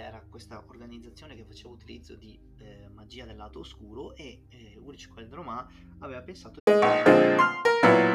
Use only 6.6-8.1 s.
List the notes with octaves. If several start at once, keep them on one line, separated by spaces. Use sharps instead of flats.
G#3
A#1 D#4
A#2 D3 F3 G#3 C4
C6 F6
A#4
A#2 F#3 B3 E4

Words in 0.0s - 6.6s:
era questa organizzazione che faceva utilizzo di eh, magia del lato oscuro e eh, Ulrich Queldromà aveva pensato